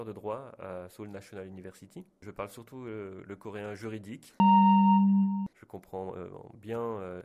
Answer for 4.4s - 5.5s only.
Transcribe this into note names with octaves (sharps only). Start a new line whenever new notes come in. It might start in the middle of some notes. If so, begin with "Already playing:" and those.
Already playing: G3 A#5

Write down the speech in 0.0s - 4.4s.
de droit à Seoul National University. Je parle surtout le coréen juridique.